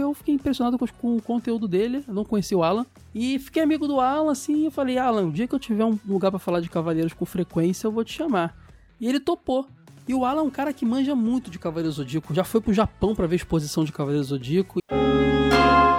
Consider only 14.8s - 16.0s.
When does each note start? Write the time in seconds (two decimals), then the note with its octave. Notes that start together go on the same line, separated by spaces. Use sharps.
14.91 D2 C4 C#4 G#4
15.51 F4 C5 C6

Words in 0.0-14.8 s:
eu fiquei impressionado com, com o conteúdo dele, eu não conheci o Alan, e fiquei amigo do Alan, assim, eu falei, Alan, o dia que eu tiver um lugar pra falar de Cavaleiros com frequência, eu vou te chamar. E ele topou. E o Alan é um cara que manja muito de Cavaleiro Zodíaco. Já foi pro Japão pra ver exposição de Cavaleiro Zodíaco.